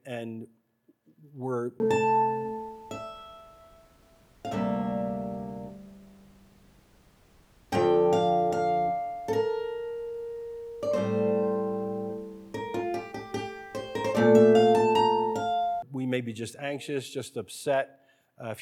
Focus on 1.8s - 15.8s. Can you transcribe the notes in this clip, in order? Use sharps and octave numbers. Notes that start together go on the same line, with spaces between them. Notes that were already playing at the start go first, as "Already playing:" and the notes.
Already playing: C3 A3
A5
E5
F5
D2 C3 G3 A#3 D4 E5
F2 D3 F3 G5
F5
F5
A4
A#4
D5
A2 G3 C4 C5
A#4
F4
G4
G4
G4
C5
A#4
C5
A#2 A3 C4 D5
E5
F5
A5
A#5
F5